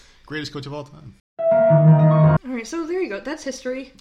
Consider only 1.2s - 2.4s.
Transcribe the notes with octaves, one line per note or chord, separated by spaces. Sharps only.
E5
A#3
D#3
D#3
D#5
C#6
F2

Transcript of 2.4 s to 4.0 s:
All right, so there you go. That's history.